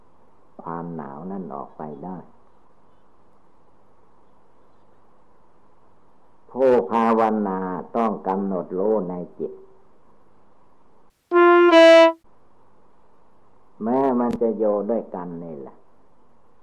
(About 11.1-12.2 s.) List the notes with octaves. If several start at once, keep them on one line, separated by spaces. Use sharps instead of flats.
F4
E4